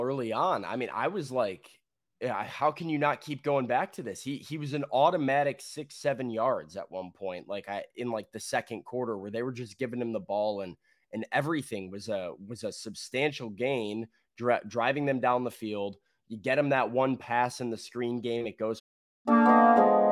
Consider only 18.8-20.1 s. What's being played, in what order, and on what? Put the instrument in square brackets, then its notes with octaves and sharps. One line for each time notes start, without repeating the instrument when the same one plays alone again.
[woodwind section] A#3 [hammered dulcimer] D4 A4
[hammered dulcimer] B3 D#5
F3 G#3 F4